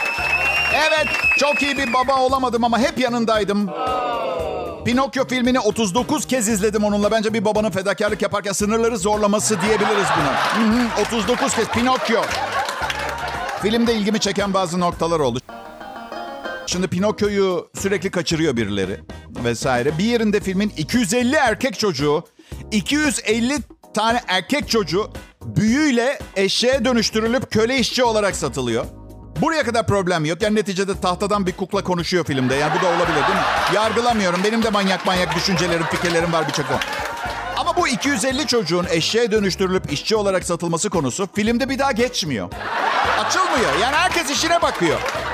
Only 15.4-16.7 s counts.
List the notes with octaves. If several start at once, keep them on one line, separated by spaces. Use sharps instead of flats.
G3 A#3
D#3
G#3 C4
A#3
F4 G#4 D#5
C#4
F4 C5 D#5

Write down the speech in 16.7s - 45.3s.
Şimdi Pinokyo'yu sürekli kaçırıyor birileri vesaire. Bir yerinde filmin 250 erkek çocuğu, 250 tane erkek çocuğu büyüyle eşeğe dönüştürülüp köle işçi olarak satılıyor. Buraya kadar problem yok. Yani neticede tahtadan bir kukla konuşuyor filmde. Yani bu da olabilir değil mi? Yargılamıyorum. Benim de manyak manyak düşüncelerim, fikirlerim var birçok. Ama bu 250 çocuğun eşeğe dönüştürülüp işçi olarak satılması konusu filmde bir daha geçmiyor. Açılmıyor. Yani herkes işine bakıyor.